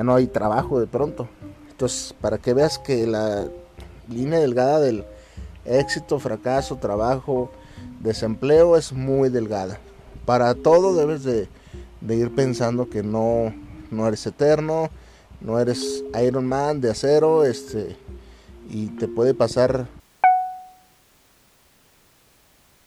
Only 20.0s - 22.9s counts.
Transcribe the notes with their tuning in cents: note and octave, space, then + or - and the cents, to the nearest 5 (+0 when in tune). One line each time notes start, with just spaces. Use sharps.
F#5 +5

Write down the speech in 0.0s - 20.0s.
no hay trabajo de pronto. Entonces, para que veas que la línea delgada del éxito, fracaso, trabajo, desempleo es muy delgada para todo debes de, ir pensando que no, no eres eterno, no eres Iron Man de acero, este, y te puede pasar